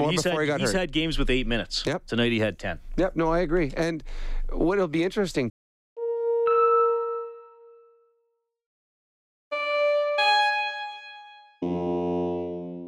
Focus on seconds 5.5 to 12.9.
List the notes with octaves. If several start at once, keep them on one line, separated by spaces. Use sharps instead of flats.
A#4
E6
D5
G#5
F2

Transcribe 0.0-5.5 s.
mean, more before had, he got he's hurt. He's had games with eight minutes. Yep. Tonight he had ten. Yep, no, I agree. And what'll be interesting